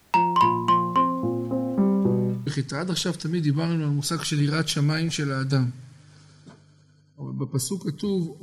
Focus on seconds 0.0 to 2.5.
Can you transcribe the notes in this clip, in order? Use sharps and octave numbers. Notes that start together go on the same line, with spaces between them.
F3 A#5
C6
A#2 B5
F3 C6
C4 C6
A#2
C4
G3
B2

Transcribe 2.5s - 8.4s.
יחטא. עד עכשיו תמיד דיברנו על מושג של יראת שמיים של האדם. אבל בפסוק כתוב,